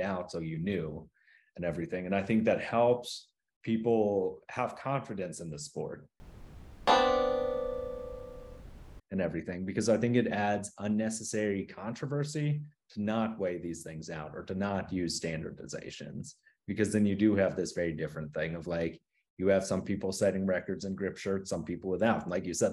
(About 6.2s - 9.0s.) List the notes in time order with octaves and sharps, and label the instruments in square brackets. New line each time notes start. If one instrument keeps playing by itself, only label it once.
[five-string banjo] B3 C4 D4